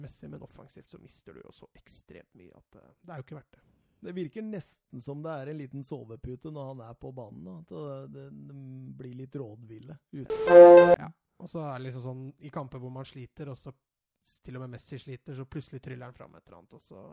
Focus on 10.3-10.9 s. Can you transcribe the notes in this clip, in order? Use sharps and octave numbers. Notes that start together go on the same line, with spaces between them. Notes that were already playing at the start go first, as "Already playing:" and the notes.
Already playing: A4
F3 C5
C5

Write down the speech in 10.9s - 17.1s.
Ja. Og så er det liksom sånn i kamper hvor man sliter, og så til og med Messi sliter, så plutselig tryller han fram et eller annet, og så